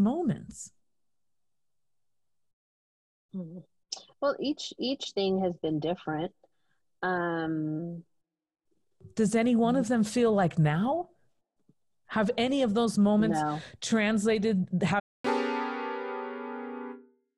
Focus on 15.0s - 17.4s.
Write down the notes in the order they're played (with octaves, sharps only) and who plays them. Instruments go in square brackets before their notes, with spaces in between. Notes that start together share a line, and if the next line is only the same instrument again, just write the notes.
[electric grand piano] B3 C#4 G4 G#4 A#4 A5